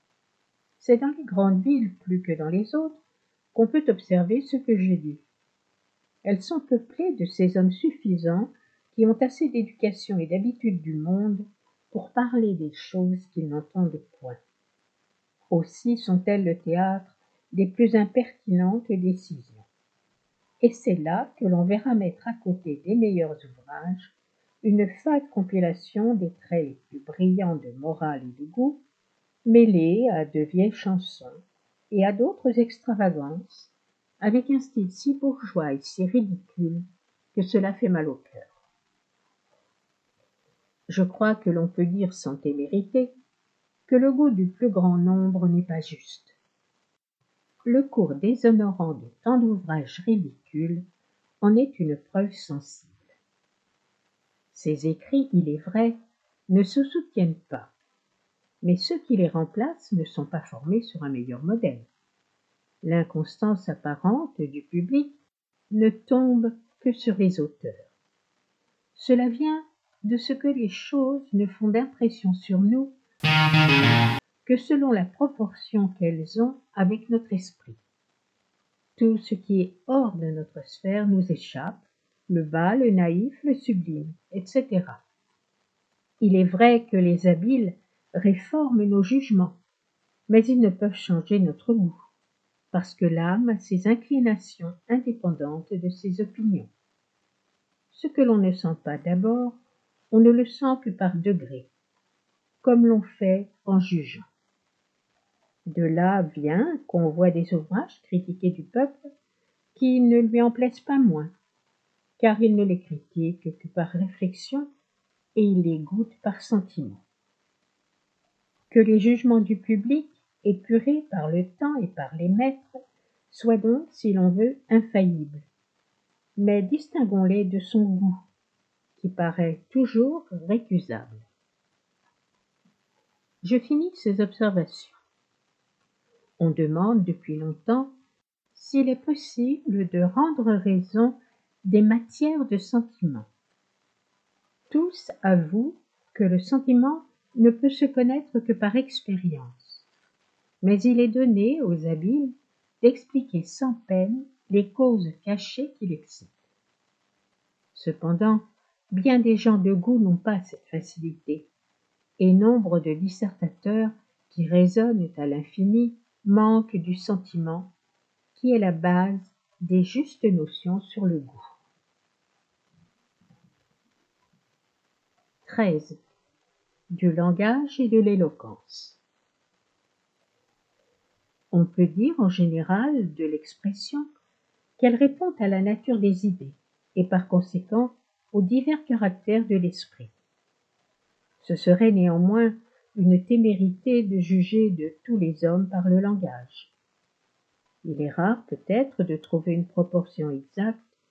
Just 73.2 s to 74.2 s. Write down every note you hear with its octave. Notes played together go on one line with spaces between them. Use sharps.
D#3
D#3
C#3
A#2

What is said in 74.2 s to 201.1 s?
que selon la proportion qu'elles ont avec notre esprit. Tout ce qui est hors de notre sphère nous échappe, le bas, le naïf, le sublime, etc. Il est vrai que les habiles réforment nos jugements, mais ils ne peuvent changer notre goût parce que l'âme a ses inclinations indépendantes de ses opinions. Ce que l'on ne sent pas d'abord, on ne le sent que par degrés, comme l'on fait en jugeant. De là vient qu'on voit des ouvrages critiqués du peuple qui ne lui en plaisent pas moins, car il ne les critique que par réflexion et il les goûte par sentiment. Que les jugements du public épuré par le temps et par les maîtres, soit donc, si l'on veut, infaillible. Mais distinguons-les de son goût, qui paraît toujours récusable. Je finis ces observations. On demande depuis longtemps s'il est possible de rendre raison des matières de sentiment. Tous avouent que le sentiment ne peut se connaître que par expérience mais il est donné aux habiles d'expliquer sans peine les causes cachées qui l'excitent. Cependant, bien des gens de goût n'ont pas cette facilité, et nombre de dissertateurs qui raisonnent à l'infini manquent du sentiment qui est la base des justes notions sur le goût. 13. Du langage et de l'éloquence. On peut dire en général de l'expression qu'elle répond à la nature des idées et par conséquent aux divers caractères de l'esprit. Ce serait néanmoins une témérité de juger de tous les hommes par le langage. Il est rare peut-être de trouver une proportion exacte